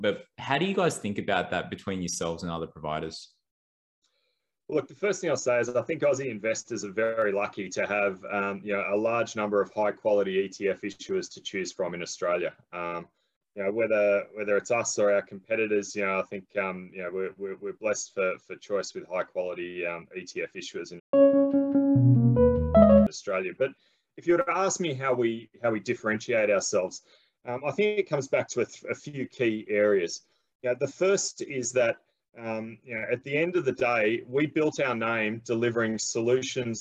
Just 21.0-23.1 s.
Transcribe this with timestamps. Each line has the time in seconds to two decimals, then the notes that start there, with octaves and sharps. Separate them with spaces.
21.13 C#4 C#5
21.33 C#4
21.54 C#4
21.75 C#4
21.95 B2
22.16 A#3
22.36 D#2 B4
22.57 D#2
22.75 G#3 E5
22.82 D#5
22.89 C#5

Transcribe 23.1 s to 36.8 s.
Australia. But if you were to ask me how we how we differentiate ourselves, um, I think it comes back to a, a few key areas. Yeah, the first is that um, you know, at the end of the day, we built our name delivering solutions